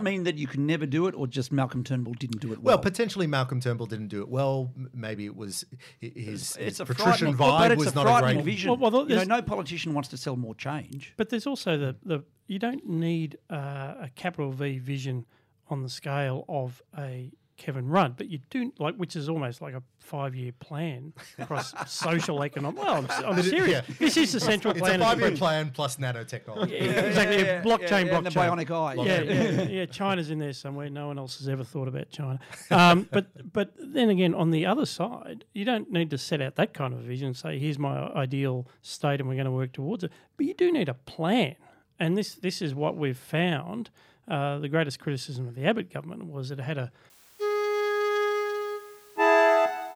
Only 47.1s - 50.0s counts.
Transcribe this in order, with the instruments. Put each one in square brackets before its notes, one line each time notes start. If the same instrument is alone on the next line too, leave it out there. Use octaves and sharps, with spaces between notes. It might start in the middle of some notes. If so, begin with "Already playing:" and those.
[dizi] G#4
[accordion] E4 G#4 A5 [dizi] F#5